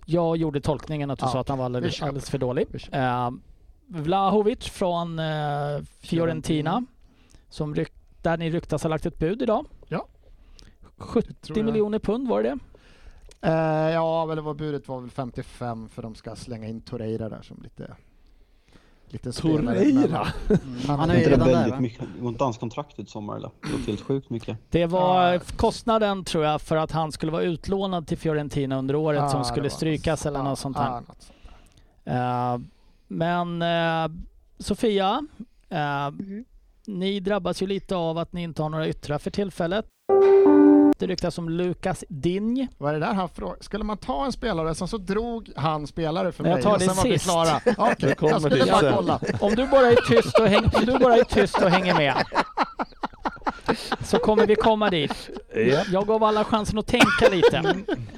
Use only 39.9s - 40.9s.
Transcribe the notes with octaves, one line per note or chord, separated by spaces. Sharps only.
G4
D4